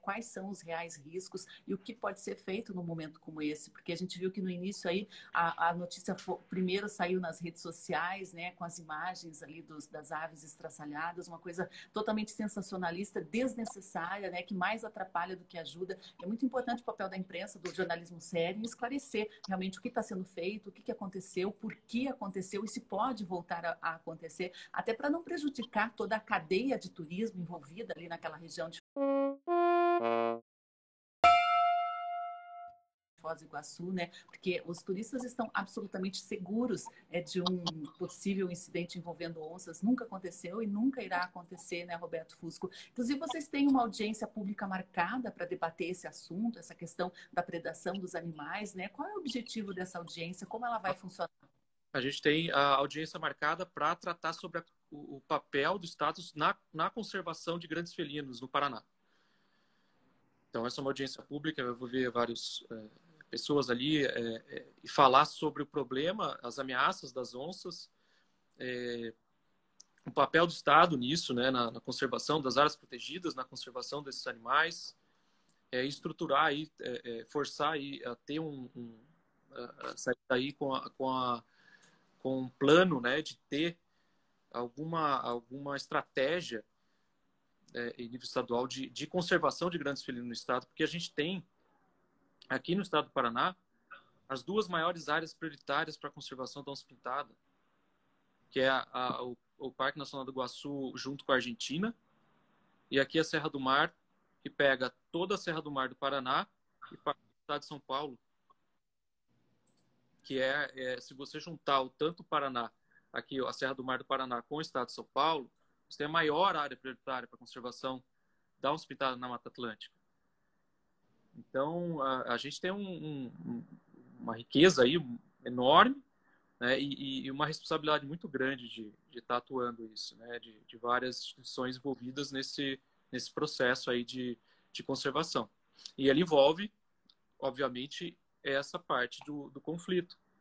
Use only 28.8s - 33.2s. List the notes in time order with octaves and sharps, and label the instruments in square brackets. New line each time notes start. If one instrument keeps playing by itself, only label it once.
[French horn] C#4
F4
A#2
[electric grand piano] F5 E6 D7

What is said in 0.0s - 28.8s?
Quais são os reais riscos e o que pode ser feito num momento como esse, porque a gente viu que no início aí a, a notícia primeiro saiu nas redes sociais, né? Com as imagens ali dos, das aves estraçalhadas, uma coisa totalmente sensacionalista, desnecessária, né? Que mais atrapalha do que ajuda. É muito importante o papel da imprensa, do jornalismo sério, esclarecer realmente o que está sendo feito, o que, que aconteceu, por que aconteceu e se pode voltar a, a acontecer, até para não prejudicar toda a cadeia de turismo envolvida ali naquela região de